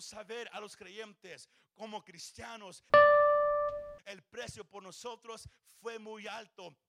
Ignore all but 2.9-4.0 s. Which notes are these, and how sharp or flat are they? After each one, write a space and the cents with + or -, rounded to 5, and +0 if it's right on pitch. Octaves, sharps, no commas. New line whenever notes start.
D5 +0